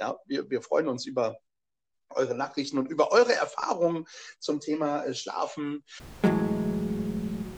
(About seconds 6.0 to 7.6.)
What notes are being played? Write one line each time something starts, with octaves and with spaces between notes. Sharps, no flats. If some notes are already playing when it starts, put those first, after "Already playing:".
A2 E3 F#3 G#3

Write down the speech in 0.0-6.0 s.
Ja, wir, wir freuen uns über eure Nachrichten und über eure Erfahrungen zum Thema äh, Schlafen.